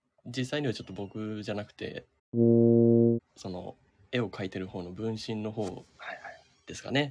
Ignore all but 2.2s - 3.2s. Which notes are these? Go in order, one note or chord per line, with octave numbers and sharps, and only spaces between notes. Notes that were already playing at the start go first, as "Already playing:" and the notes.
A#2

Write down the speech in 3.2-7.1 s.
その、絵を描いてる方の分身の方。ですかね。